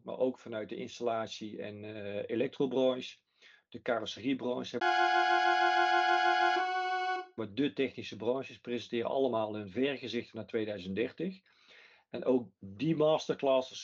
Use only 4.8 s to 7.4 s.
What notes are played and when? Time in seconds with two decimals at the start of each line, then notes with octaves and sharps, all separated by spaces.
4.81 F4 F#5 G#5
6.56 F#4